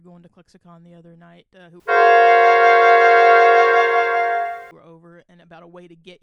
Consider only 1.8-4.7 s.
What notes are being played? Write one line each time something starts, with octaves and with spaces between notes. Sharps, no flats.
F#4 G#4 A#4 C5 C#5 F5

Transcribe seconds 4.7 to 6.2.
were over, and about a way to get